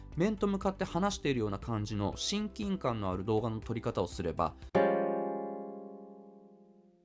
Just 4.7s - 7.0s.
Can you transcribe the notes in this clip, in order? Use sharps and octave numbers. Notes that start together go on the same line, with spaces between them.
F3 G3 G#3 C#4